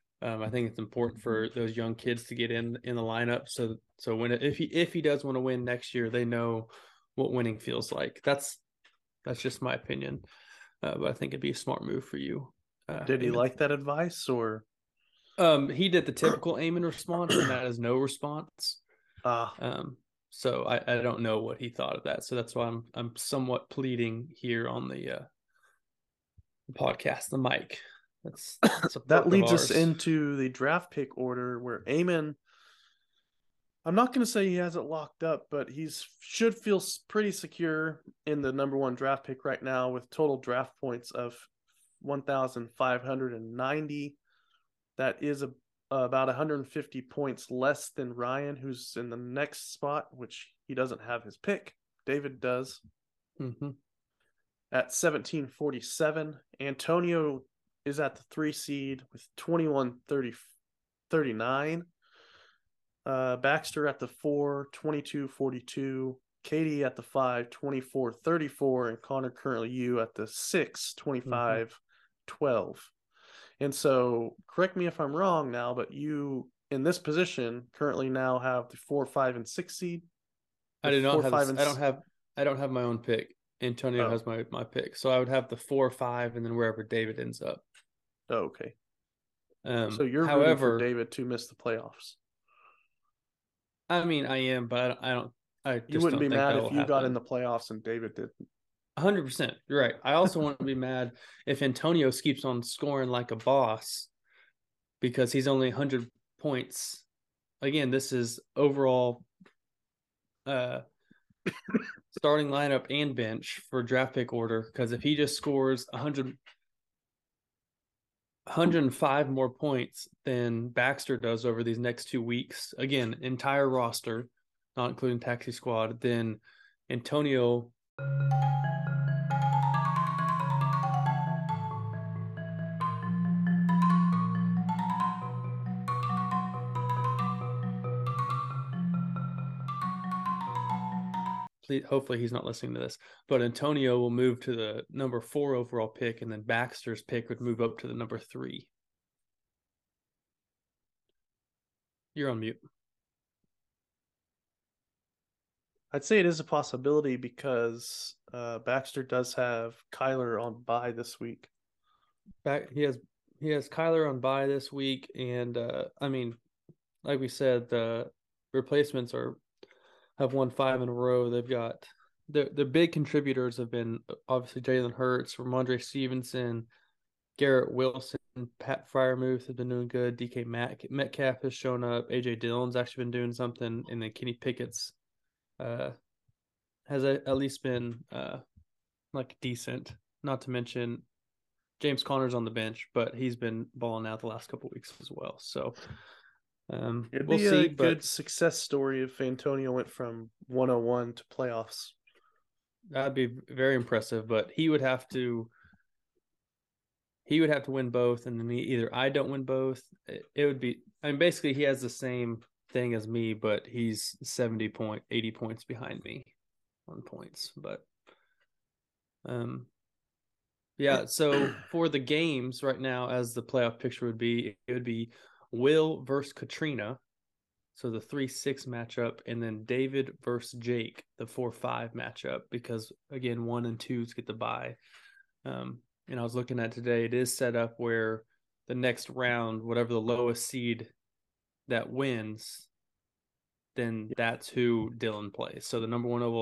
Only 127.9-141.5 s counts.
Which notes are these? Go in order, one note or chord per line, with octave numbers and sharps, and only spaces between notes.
C#3
C#3
G5
C#3 G#5
E3
C#3
E3
C#3 G#5
G#5
C#3 A5
A#5
E3 D6
C#6
E3 C6
C#6
E3 C#6
C6
C#3 B5
A#5
E3 D6
C#6
C#3 G5
F#5
E3 A5
E3
A2 A5
A2
E3
A2
E3
E3
A#2 C6
F3
F3
F3
F3 B5
C6
F3 C#6
A#2 C#6
F3
F#3
A5
F#3 A#5
B5
F#3 C6
B2
B2
F#3
B2 C#6
D6
F#3
C#6
F#3 C6
B2
B2 B5
B5
B2
C6
F#3 D6
B2
F#3
B2
C3 D6
C#6
C3 D6
C3
F3
C3
C3
C3
C3
D6
F#3 C#6
F#3
C#6
F#3 C6
A#5
B2
B5
F#3 A5
F#3
F#3 A#5
B5